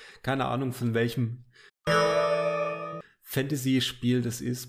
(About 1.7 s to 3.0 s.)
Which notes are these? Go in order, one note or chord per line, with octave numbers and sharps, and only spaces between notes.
E3 A4 A#4 D5 D#6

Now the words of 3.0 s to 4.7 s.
Fantasy-Spiel das ist.